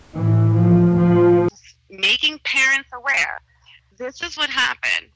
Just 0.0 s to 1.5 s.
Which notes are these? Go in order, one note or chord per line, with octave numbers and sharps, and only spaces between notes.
A2 E3
F3
F3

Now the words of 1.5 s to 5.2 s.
making parents aware this is what happened.